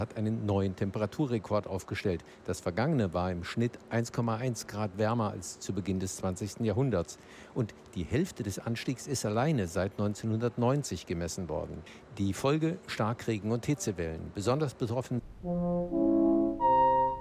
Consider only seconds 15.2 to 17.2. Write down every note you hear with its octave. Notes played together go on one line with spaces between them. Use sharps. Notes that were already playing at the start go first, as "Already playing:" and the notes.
F3
G#3 C#4 E4
C3 C5 A#5